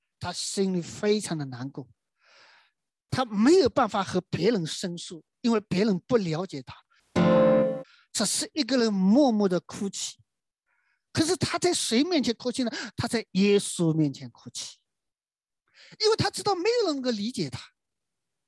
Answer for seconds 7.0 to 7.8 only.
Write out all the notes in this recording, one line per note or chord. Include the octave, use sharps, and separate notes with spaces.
D3 D#3 F3 A3 C4 D4